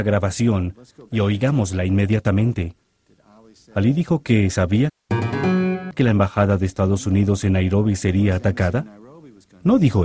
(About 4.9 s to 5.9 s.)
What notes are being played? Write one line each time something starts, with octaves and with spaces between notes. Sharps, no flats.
A#2
A#2
C#3
F#3